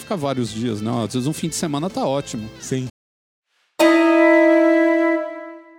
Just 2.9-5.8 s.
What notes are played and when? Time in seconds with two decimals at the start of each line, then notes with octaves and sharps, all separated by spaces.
3.80 D#4 E4 D#5 A#5